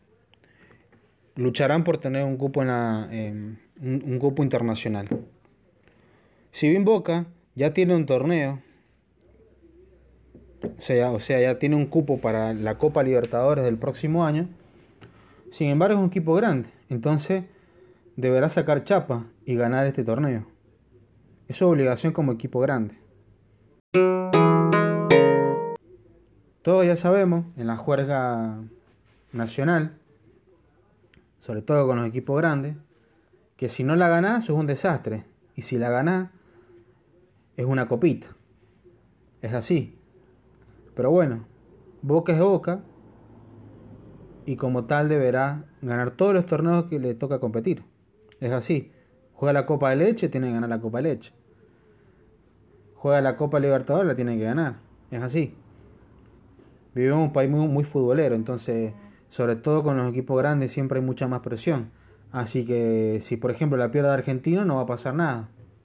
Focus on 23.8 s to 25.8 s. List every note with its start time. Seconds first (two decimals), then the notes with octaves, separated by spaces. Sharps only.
23.94 F#3
24.33 E3 G#4
24.73 G#3
25.10 C#3 A#4